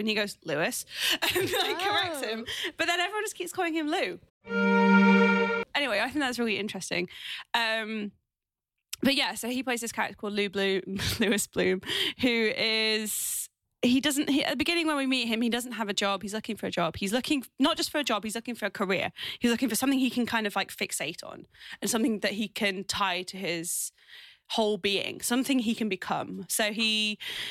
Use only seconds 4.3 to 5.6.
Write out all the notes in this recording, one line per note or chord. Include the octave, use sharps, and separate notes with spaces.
G3 A#4